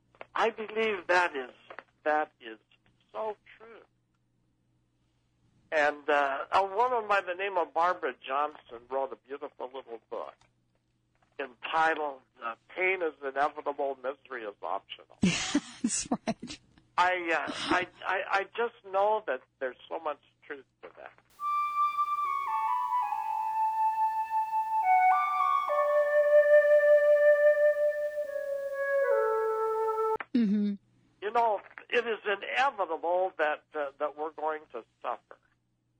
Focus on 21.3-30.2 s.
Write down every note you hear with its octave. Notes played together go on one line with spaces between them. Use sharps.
D6
D6
C#6
A5
B5
B5
G#5
A5
F#5
D6
C#6
D5
D5
C#5
C#5
B4
A4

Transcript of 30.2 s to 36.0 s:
Mm-hmm. You know, it is inevitable that uh, that we're going to suffer.